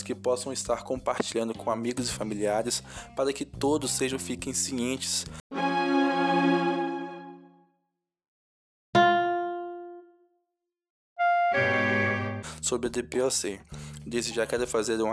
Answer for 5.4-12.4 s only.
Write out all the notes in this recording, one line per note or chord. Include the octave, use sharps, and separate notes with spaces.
F3 C#4 G#5
F4
F5
G#2 B2 G4 C#5